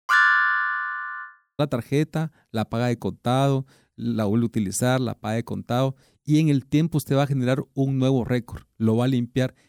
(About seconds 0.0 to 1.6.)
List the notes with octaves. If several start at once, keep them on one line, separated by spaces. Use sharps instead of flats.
C6 D6 F6 F#6 G#6 A6